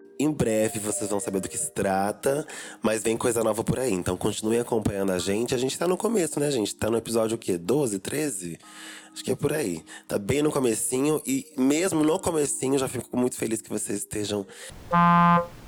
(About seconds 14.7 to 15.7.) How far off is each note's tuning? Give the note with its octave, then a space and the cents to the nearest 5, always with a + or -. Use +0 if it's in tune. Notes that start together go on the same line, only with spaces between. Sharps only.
F3 -20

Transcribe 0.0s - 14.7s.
Em breve vocês vão saber do que se trata, mas vem coisa nova por aí. Então continuem acompanhando a gente. A gente tá no começo, né, gente? Tá no episódio o quê? 12, 13? Acho que é por aí. Tá bem no comecinho e mesmo no comecinho já fico muito feliz que vocês estejam